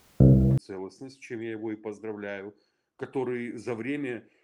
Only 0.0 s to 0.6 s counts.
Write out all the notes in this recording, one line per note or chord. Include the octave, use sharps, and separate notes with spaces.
C2